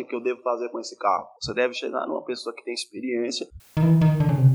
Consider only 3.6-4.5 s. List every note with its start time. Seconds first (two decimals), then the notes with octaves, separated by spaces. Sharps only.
3.77 D#3
3.83 E3
4.01 D#3
4.20 D3
4.29 C#3
4.38 C3